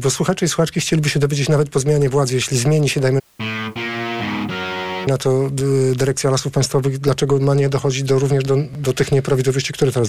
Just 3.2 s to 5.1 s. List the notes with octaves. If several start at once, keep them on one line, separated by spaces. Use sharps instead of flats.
A2
A#2 A#3
G#2 B2
F#3 A#4